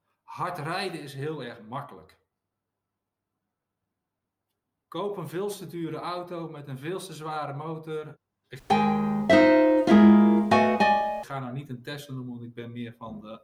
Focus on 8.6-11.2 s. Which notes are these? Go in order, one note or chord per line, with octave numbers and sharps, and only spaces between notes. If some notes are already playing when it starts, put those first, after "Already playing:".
D#2 G#3 G5 G#5
D#4 F4 C5 E5
G#3 A#3 E4 F4
A3 F#4 B4 D#5 F5 G#5
D5 D#5 G#5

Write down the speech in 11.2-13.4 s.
ga nou niet een Tesla noemen, want ik ben meer van de